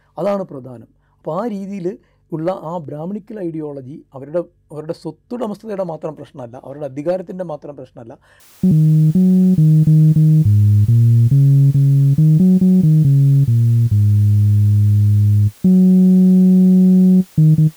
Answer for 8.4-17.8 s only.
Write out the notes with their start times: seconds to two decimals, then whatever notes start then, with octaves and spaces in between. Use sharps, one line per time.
8.63 F#3
8.71 D#3
9.15 F#3
9.58 D#3
9.87 D#3
10.16 D#3
10.45 G#2
10.88 A#2
11.31 C#3
11.74 C#3
12.18 D#3
12.40 F#3
12.61 F#3
12.83 D#3
13.05 C#3
13.48 A#2
13.91 G#2
15.64 F#3
17.38 D#3
17.58 D#3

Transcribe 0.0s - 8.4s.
അതാണ് പ്രധാനം. അപ്പോൾ ആ രീതിയിൽ ഉള്ള ആ ബ്രാഹ്മണിക്കൽ ഐഡിയോളജി അവരുടെ അവരുടെ സ്വത്തുടമസ്ഥതയുടെ മാത്രം പ്രശ്നമല്ല അവരുടെ അധികാരത്തിന്റെ മാത്രം പ്രശ്നമല്ല